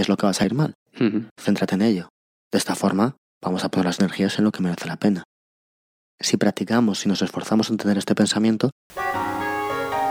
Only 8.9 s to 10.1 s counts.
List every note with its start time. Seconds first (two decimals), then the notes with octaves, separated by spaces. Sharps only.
8.97 F#4 G4 C#5 D6
9.14 G#2 F#3 C#4 A#5
9.40 G#4 C#5 C#6
9.70 C#3 A#4 C#5
9.92 C#3 D#5 G5 A#5